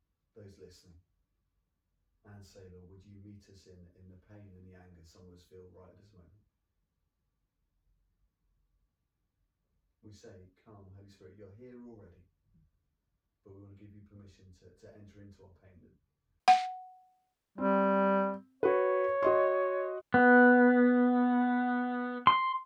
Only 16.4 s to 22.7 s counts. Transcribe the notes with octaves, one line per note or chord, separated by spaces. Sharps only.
F#5
G3 C4
F#4 B4 C#5
F#4 D#5 C6
B3
C6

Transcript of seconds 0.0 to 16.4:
those listening, and say, Lord, would you meet us in, in the pain and the anger some of us feel right at this moment? We say, Come, Holy Spirit, you're here already. But we want to give you permission to, to enter into our pain,